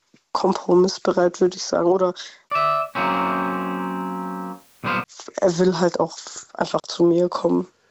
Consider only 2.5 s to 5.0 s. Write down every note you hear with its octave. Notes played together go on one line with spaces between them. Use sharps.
D5 E5
F#3 A#3 C4 C#4
B1 A#2 G3 B3 C5 F5